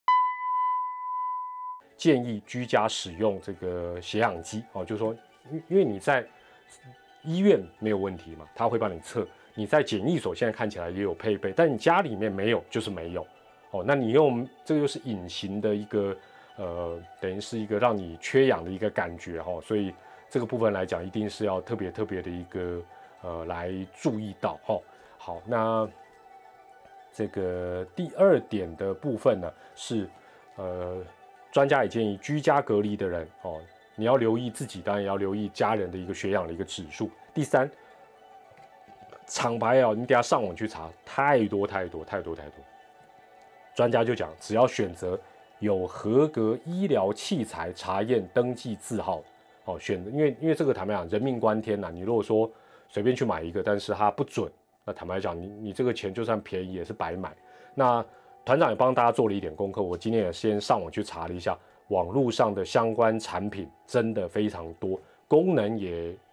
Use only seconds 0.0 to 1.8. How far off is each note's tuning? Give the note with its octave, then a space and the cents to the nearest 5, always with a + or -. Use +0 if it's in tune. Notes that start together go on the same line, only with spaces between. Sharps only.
B5 +25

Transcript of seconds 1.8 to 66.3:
建议居家使用这个血氧机哦，就是说，因因为你在医院没有问题嘛，他会帮你测；你在检疫所现在看起来也有配备，但你家里面没有，就是没有哦。那你用这个又是隐形的一个呃，等于是一个让你缺氧的一个感觉哈，所以这个部分来讲，一定是要特别特别的一个呃来注意到哈。好，那这个第二点的部分呢是呃。专家也建议，居家隔离的人哦，你要留意自己，当然也要留意家人的一个血氧的一个指数。第三，厂牌哦，你等下上网去查，太多太多太多太多。专家就讲，只要选择有合格医疗器材查验登记字号哦，选，因为因为这个坦白讲，人命关天呐。你如果说随便去买一个，但是它不准，那坦白讲，你你这个钱就算便宜也是白买。那团长也帮大家做了一点功课，我今天也先上网去查了一下，网络上的相关产品真的非常多，功能也